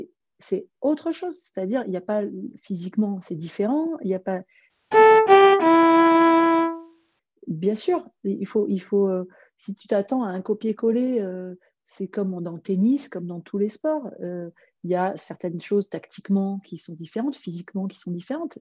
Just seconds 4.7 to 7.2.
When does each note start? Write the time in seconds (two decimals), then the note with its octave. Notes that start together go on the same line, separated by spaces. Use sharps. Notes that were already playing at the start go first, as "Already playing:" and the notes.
4.93 A4
5.28 G4
5.62 E4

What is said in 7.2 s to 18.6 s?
Bien sûr, il faut, il faut euh, si tu t'attends à un copier-coller, euh, c'est comme dans le tennis, comme dans tous les sports. Euh, il y a certaines choses tactiquement qui sont différentes, physiquement qui sont différentes.